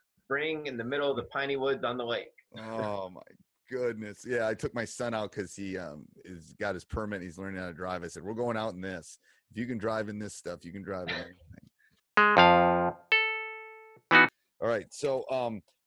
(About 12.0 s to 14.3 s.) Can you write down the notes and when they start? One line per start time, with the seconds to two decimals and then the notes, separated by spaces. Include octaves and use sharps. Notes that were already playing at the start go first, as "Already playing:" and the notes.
12.17 G#3
12.37 F2 F3 F5
13.12 A4
14.11 E3 B3 D#4 F#4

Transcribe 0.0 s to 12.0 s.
spring in the middle of the piney woods on the lake. oh my goodness! Yeah, I took my son out because he um is got his permit. He's learning how to drive. I said, "We're going out in this. If you can drive in this stuff, you can drive in anything."